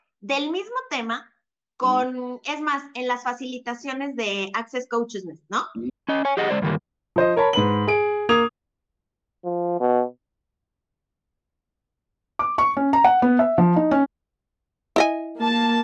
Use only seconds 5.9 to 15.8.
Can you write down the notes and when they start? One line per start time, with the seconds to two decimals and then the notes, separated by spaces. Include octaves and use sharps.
6.09 C#4 D#5
6.25 C#5 G#5
6.37 G4 G#4 D#5 F#5
6.49 G#3 C5 D5
6.62 G2 D3 D#3 G3 A#3
7.16 F3 C5 D#5
7.36 A#4 C#5 A5 B5
7.53 G#2 B4 F#7
7.88 G#4 D7
8.29 A#3 D#6 G#6 F7
9.45 F3
9.81 B2
12.39 D6
12.58 C#6
12.77 C#4
12.93 A#5
13.04 F#5
13.22 B3
13.39 E5
13.58 F3
13.76 D#4
13.91 C#4
14.96 E4 D#5 G#5
15.38 A#3 A5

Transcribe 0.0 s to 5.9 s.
del mismo tema con, es más, en las facilitaciones de Access Consciousness, ¿no?